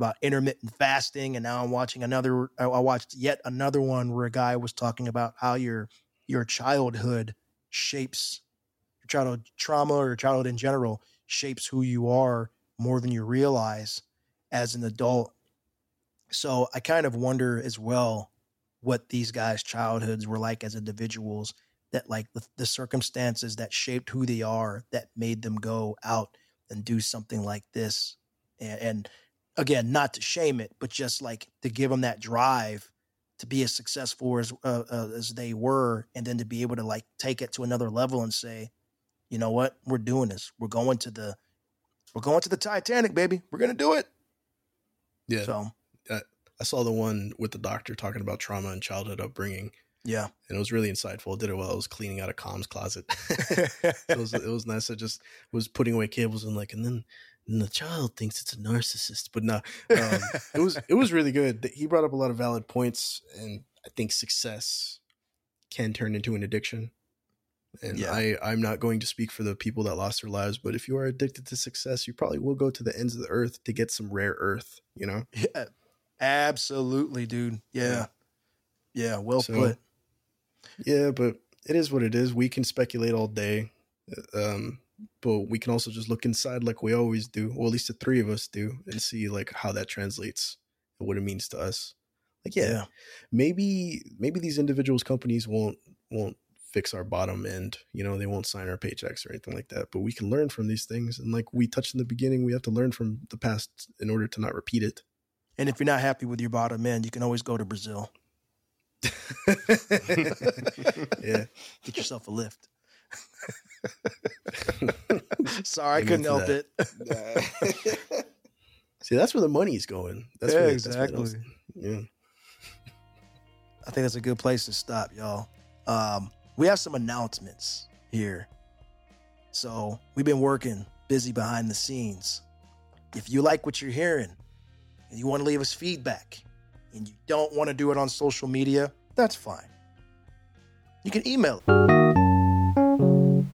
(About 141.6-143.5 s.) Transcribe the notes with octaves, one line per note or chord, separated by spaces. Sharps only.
G2 G3 F#4 G#4 F6
D#3 A#3 F#4 E5 D#6 A#6
F#2 A5
C#4
C#3 F#3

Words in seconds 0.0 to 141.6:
about intermittent fasting, and now I'm watching another. I watched yet another one where a guy was talking about how your your childhood shapes your childhood trauma or childhood in general shapes who you are more than you realize as an adult. So I kind of wonder as well what these guys' childhoods were like as individuals that like the, the circumstances that shaped who they are that made them go out and do something like this. And, and again, not to shame it, but just like to give them that drive to be as successful as uh, uh, as they were, and then to be able to like take it to another level and say, you know what, we're doing this. We're going to the we're going to the Titanic, baby. We're gonna do it. Yeah. So I saw the one with the doctor talking about trauma and childhood upbringing, yeah, and it was really insightful. Did it while I was cleaning out a comms closet. it was it was nice. I just was putting away cables and like, and then and the child thinks it's a narcissist, but no, um, it was it was really good. He brought up a lot of valid points, and I think success can turn into an addiction. And Yeah. I, I'm not going to speak for the people that lost their lives, but if you are addicted to success, you probably will go to the ends of the earth to get some rare earth, you know? yeah, absolutely, dude. Yeah, yeah, well So- put. Yeah, but it is what it is. We can speculate all day, um, but we can also just look inside like we always do, or at least the three of us do, and see like how that translates and what it means to us. Like, yeah, Yeah. maybe maybe these individuals, companies won't won't fix our bottom end. You know, they won't sign our paychecks or anything like that. But we can learn from these things, and like we touched in the beginning, we have to learn from the past in order to not repeat it. And if you're not happy with your bottom end, you can always go to Brazil. Yeah, Get yourself a lift. Sorry, I couldn't help that. it. see, that's where the money's going. That's yeah, where, that's where exactly. yeah. I think that's a good place to stop, y'all. Um, we have some announcements here. So we've been working busy behind the scenes. If you like what you're hearing and you want to leave us feedback and you don't want to do it on social media, that's fine. You can email